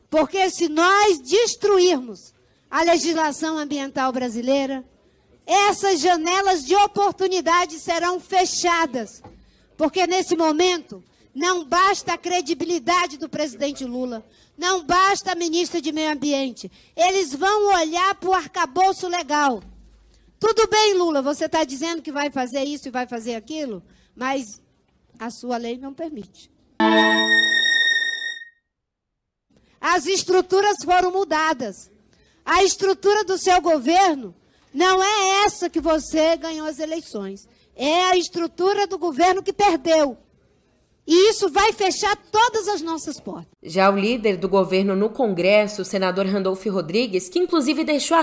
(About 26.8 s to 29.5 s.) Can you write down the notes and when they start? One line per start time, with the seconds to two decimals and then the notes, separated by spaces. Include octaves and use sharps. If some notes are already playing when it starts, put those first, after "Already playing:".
Already playing: A3 E4 A4
26.94 A#6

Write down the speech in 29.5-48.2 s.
As estruturas foram mudadas. A estrutura do seu governo não é essa que você ganhou as eleições. É a estrutura do governo que perdeu. E isso vai fechar todas as nossas portas. Já o líder do governo no Congresso, o senador Randolfo Rodrigues, que inclusive deixou a